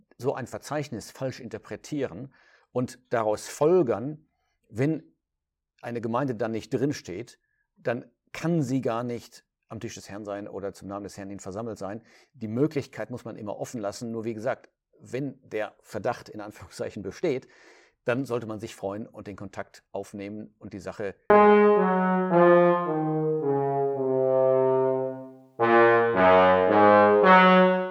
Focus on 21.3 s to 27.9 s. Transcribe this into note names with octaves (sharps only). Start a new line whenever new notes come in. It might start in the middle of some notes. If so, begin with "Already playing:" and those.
Already playing: G#3
F#3
F3
D#3
C#3
C3
A#2
F#2
G#2
F#3